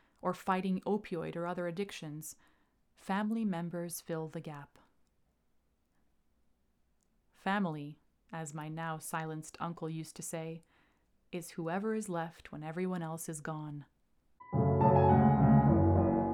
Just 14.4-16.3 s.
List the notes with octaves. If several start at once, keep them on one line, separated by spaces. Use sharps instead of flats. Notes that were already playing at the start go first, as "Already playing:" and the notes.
Already playing: B5
F#2 C#3 F#3 A3
F#2 C#3 F#3 A3 A5
G#5
D2 C#3 G#3 F#5
D2 C#3 G#3
F#1 F#2 E3
F#1 F#2 E3